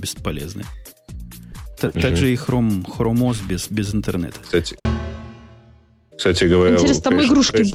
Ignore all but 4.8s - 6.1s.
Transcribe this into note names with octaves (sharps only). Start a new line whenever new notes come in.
D#2 A#2 A3